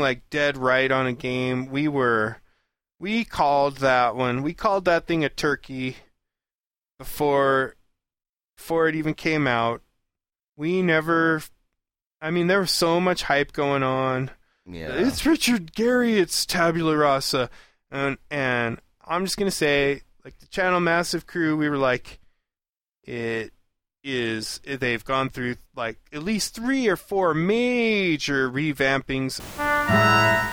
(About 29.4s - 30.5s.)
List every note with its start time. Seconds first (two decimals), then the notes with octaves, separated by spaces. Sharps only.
29.58 D4
29.89 A2 G#3 E4 E5 F#5 A#5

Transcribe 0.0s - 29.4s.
like dead right on a game, we were we called that one. We called that thing a turkey before before it even came out. We never I mean there was so much hype going on. Yeah. It's Richard Garriott, it's Tabula Rasa. And and I'm just gonna say, like the Channel Massive crew, we were like it is they've gone through like at least three or four major revampings